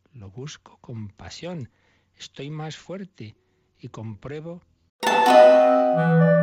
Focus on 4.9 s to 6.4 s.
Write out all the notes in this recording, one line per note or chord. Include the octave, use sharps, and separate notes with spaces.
B4 A5 A#5
C4 F#4 B4 D#5
E3
D5